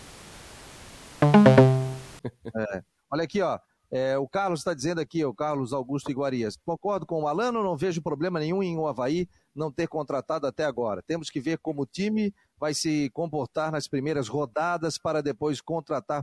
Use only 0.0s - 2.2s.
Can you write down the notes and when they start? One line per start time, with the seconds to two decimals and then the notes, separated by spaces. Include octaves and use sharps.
1.22 D3
1.34 G#3
1.46 C3
1.58 C3